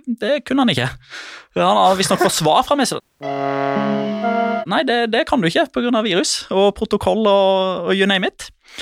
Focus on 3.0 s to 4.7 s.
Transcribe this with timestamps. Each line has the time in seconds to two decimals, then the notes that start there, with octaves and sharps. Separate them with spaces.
3.23 C#3 E5 F5
3.76 G#3 F#4 E5
4.23 A#3 F5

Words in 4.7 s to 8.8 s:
Nei, det, det kan du ikke pga. virus og protokoll og, og you name it.